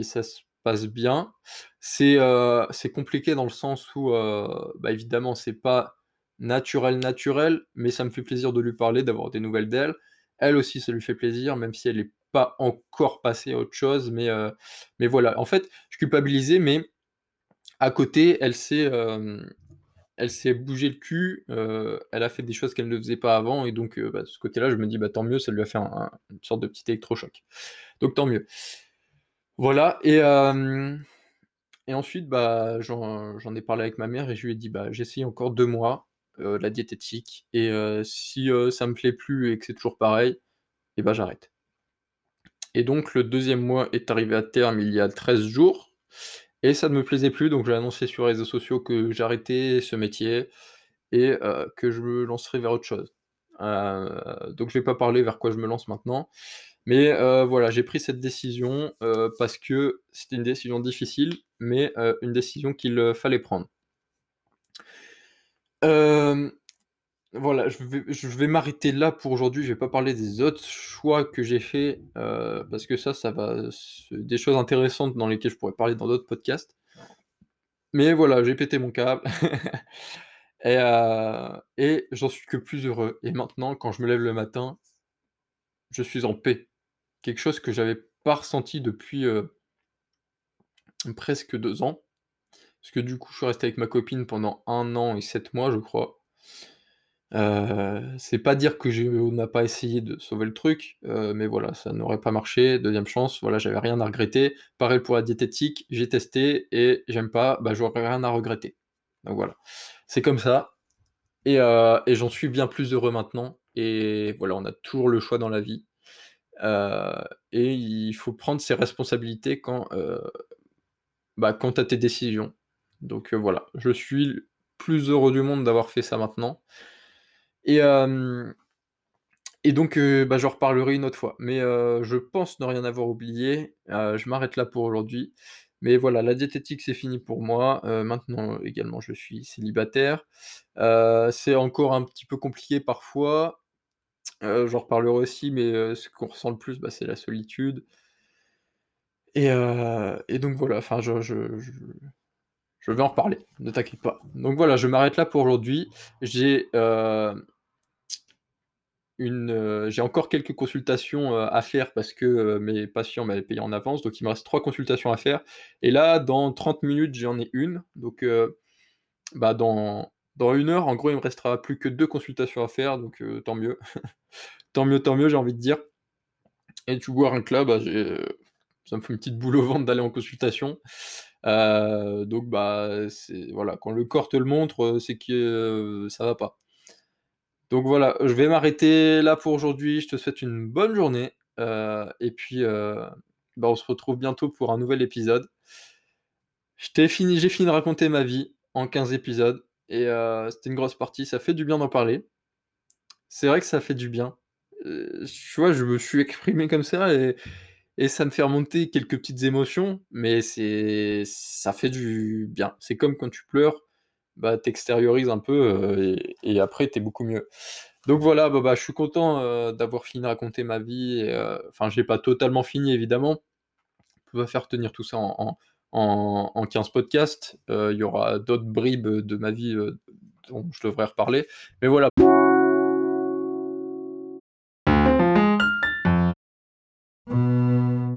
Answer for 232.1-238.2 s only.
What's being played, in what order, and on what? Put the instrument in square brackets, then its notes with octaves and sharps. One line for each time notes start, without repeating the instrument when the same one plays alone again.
[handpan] C#4 E4 F#4
[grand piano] D2
C4
F3
G#3
F6
A6
F2
[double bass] B2 B3